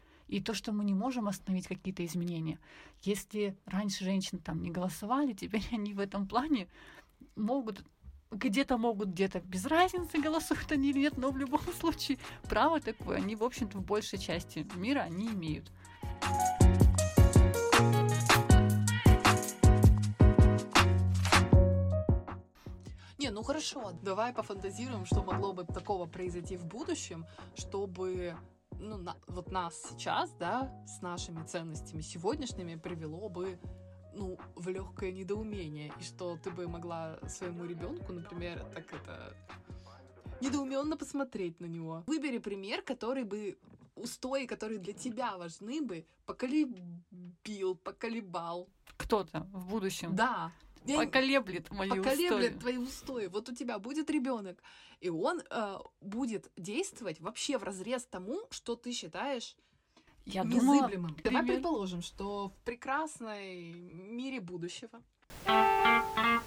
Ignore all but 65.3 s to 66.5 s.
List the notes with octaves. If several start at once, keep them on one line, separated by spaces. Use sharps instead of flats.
A3 G4 A4
A#3
A3
A#3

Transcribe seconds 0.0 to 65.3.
И то, что мы не можем остановить какие-то изменения. Если раньше женщины там не голосовали, теперь они в этом плане могут где-то могут, где-то без разницы, голосуют они или нет, но в любом случае право такое они, в общем-то, в большей части мира они имеют. Не, ну хорошо, давай пофантазируем, что могло бы такого произойти в будущем, чтобы ну, на- вот нас сейчас, да, с нашими ценностями сегодняшними привело бы ну, в легкое недоумение, и что ты бы могла своему ребенку, например, так это недоуменно посмотреть на него. Выбери пример, который бы устои, которые для тебя важны бы, поколебил, поколебал. Кто-то в будущем Да. Я- поколеблет мои поколеблет устои. твои устои. Вот у тебя будет ребенок, и он э, будет действовать вообще в разрез тому, что ты считаешь Я думала, незыблемым. Давай пример- предположим, что в прекрасной мире будущего,